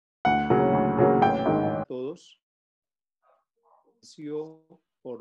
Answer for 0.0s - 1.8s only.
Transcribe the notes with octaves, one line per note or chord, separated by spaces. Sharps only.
D2 F#5
C#3 F#3 A#3
D2
C#3 F#3 A#3
A1 G5
G#2 D#3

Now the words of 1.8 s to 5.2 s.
todos por